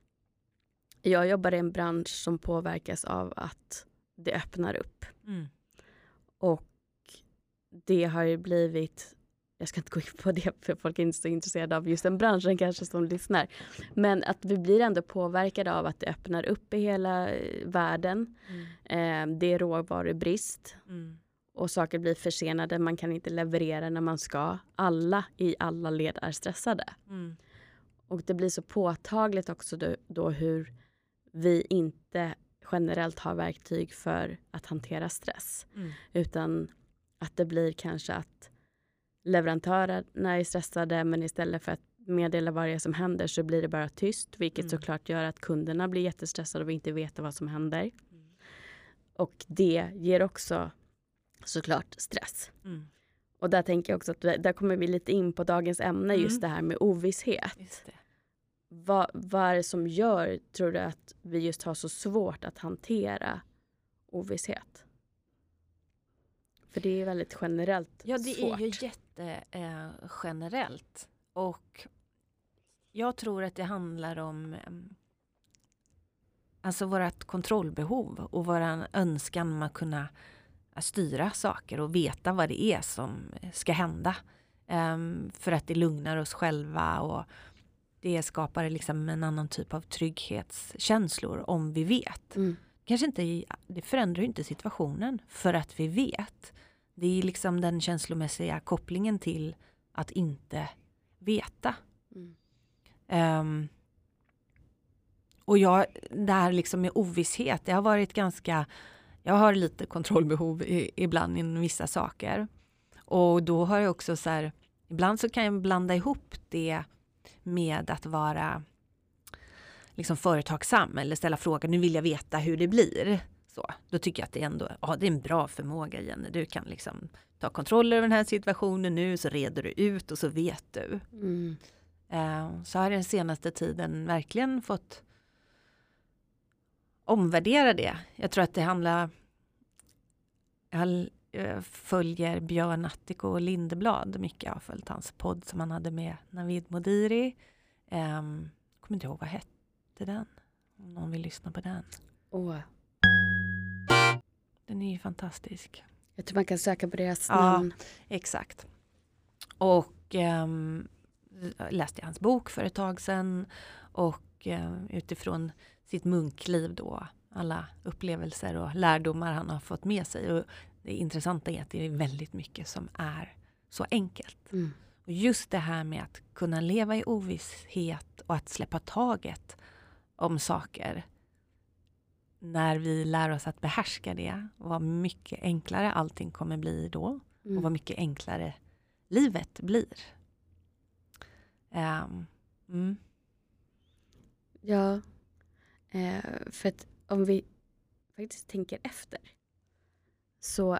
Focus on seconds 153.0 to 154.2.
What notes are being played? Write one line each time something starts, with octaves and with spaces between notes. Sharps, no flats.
G2 F#3 G#6
B2 D4 F4 G4 A#4 D5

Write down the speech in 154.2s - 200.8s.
Den är ju fantastisk. Jag tror man kan söka på deras namn. Ja, exakt. Och um, läste hans bok för ett tag sedan. Och uh, utifrån sitt munkliv då alla upplevelser och lärdomar han har fått med sig. Och det intressanta är att det är väldigt mycket som är så enkelt. Mm. Och just det här med att kunna leva i ovisshet och att släppa taget om saker. När vi lär oss att behärska det, vad mycket enklare allting kommer bli då. Mm. Och vad mycket enklare livet blir. Um, mm. Ja, eh, för att om vi faktiskt tänker efter så